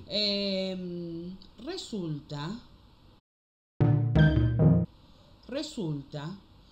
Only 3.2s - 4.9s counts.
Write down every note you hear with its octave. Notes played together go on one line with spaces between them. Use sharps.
A#2 D3
C#2 D#3 D#4 G6
A#2
F2 D#3